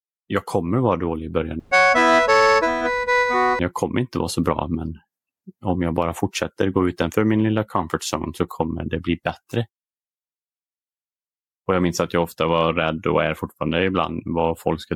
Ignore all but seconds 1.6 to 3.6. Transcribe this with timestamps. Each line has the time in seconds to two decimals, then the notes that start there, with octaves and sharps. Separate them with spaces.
1.72 C#5 F#5
1.95 B3 E4 B4 E5
2.28 A4 C#5
2.62 B3 E4 B4
2.85 B4
3.07 B4
3.30 B3 F#4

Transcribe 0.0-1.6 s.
jag kommer vara dålig i början.